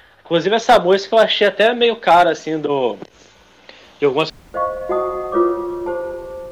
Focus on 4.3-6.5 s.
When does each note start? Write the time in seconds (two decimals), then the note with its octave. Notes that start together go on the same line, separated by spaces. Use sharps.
4.54 C5 D#5 F5 C#6
4.89 F#4 C5 D#5 F#5 A5 D#6
5.32 F4 B4 C#5 D6
5.86 G4 C5 A5